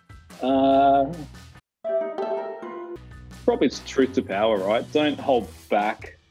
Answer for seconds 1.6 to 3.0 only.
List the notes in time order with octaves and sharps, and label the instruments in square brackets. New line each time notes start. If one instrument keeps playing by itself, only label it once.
[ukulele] G4 D5 E5
D#4
[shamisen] G4 E5 [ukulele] A4
[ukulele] A#4
F4 B4